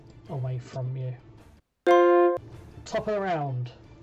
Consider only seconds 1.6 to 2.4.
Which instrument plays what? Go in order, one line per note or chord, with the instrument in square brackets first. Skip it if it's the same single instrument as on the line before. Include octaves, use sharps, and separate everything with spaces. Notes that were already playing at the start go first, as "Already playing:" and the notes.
[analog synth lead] F4 [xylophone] C5 F5 C6